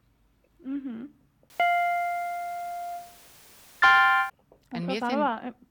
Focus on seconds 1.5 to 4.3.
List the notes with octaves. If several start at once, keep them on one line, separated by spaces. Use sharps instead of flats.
F5
G5 C6 F6 A6